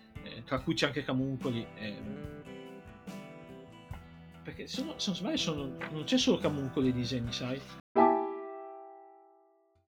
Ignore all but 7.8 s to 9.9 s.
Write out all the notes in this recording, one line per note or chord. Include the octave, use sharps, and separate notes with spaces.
E4 G4 E5 G#5 A5 D6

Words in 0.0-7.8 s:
eh, tra cui c'è anche Camuncoli. Eh, perché sono, se non sbaglio sono, non c'è solo Camuncoli i disegni, sai?